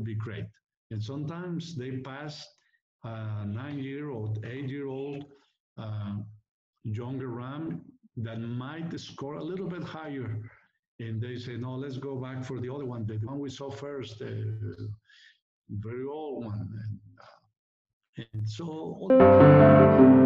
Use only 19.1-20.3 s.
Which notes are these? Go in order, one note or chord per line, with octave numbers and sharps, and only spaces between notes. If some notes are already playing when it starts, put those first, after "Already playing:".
Already playing: C4
G2
D3
A3
G3
C3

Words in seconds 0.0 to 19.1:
be great. And sometimes they pass a nine-year-old, eight-year-old uh, younger ram that might score a little bit higher. And they say, no, let's go back for the other one, the one we saw first, the very old one. And, uh, and so all